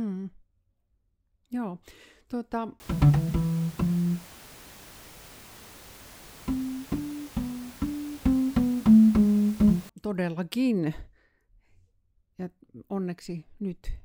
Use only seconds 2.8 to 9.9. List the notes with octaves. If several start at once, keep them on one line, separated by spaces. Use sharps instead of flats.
E3
D3
E3
E3
F3
C4
D4
B3
D4
C4
B3
A3
G#3
G#3
F3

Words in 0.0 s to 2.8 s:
Mm. Joo, tuota,